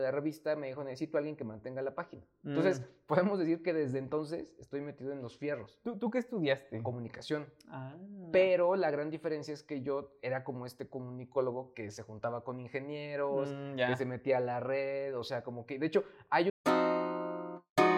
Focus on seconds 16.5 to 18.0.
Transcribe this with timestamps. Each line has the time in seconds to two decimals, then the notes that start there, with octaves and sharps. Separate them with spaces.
16.66 F3 C4 D#4 F#4
17.78 F3 G#3 D#4 F#4